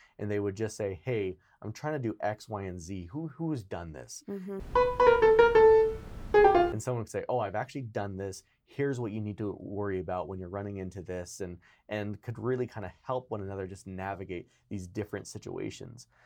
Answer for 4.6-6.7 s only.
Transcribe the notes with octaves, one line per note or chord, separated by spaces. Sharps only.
B4
B4
A#4
A4
A#4
A4
G#4
G4
F4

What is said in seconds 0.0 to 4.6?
and they would just say, "Hey, I'm trying to do X, Y, and Z. Who who has done this?" Mhm.